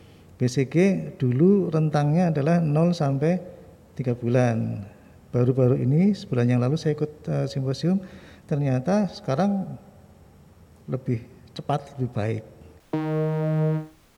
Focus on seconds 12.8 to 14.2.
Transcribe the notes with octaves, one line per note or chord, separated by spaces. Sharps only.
D#3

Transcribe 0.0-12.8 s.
BCG dulu rentangnya adalah 0 sampai 3 bulan. Baru-baru ini sebulan yang lalu saya ikut eh, simposium ternyata sekarang lebih cepat lebih baik.